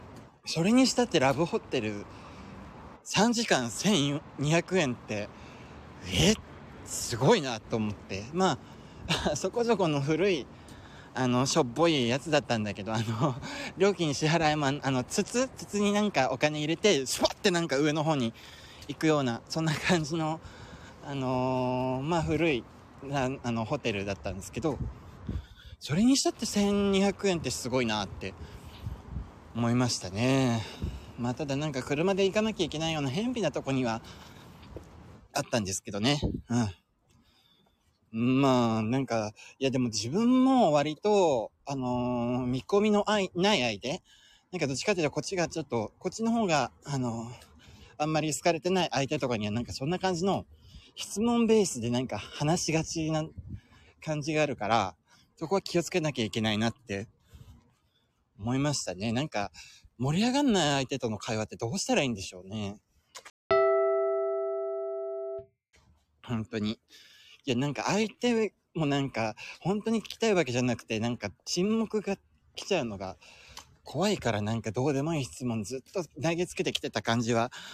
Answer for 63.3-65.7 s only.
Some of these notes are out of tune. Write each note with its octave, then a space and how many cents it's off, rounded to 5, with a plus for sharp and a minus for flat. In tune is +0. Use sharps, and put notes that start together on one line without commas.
G4 +0 E5 +0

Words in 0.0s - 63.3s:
それにしたってラブホテル 3時間1200円って、え？すごいなと思って。まあ、 そこそこの古い、あの、しょっぽいやつだったんだけど、あの、料金支払いも、あの、筒？筒になんかお金入れて、スパってなんか上の方に行くような、そんな感じの、あのー、まあ古い、あの、ホテルだったんですけど、それにしたって1200円ってすごいなって 思いましたね。まあただなんか車で行かなきゃいけないような偏僻なとこにはあったんですけどね。うん。まあなんか、いやでも自分も割と、あのー、見込みのない相手なんかどっちかっていうとこっちがちょっと、こっちの方が、あのー、あんまり好かれてない相手とかにはなんかそんな感じの質問ベースでなんか話しがちな感じがあるから、そこは気をつけなきゃいけないなって思いましたね。なんか、盛り上がんない相手との会話ってどうしたらいいんでしょうね。